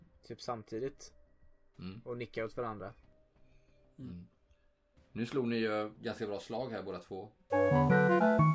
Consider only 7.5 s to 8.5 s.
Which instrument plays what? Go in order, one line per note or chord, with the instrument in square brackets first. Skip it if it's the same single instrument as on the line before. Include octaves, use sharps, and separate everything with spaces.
[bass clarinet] G2 [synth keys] B4 G#5 [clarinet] C#5
[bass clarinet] E2 [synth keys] D3 B5
[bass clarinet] D3 [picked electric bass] F#3 [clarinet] B4 [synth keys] G6 A#6 D7
[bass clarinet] F4
[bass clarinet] A3 [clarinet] B4 [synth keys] G#5 F6
[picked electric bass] D#3 [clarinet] C#6